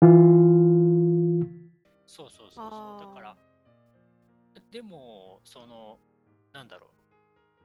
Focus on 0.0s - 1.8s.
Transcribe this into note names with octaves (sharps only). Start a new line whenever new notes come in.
E3 F4